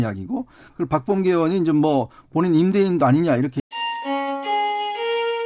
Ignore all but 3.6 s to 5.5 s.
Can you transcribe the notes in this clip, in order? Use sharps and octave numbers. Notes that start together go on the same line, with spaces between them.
A#5
C#4
G#4
A#4